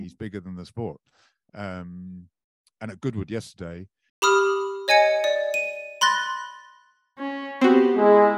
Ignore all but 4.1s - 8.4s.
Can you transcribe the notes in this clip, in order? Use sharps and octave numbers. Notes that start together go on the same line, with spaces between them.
G4 B5 D#6 F6
C#5 D#5 G#5 G#6 C#7
D5
D#7
B5 C6 F#6 A6 A#6
C#4
B3 C4 F#4 G4
G#3 E4 G#4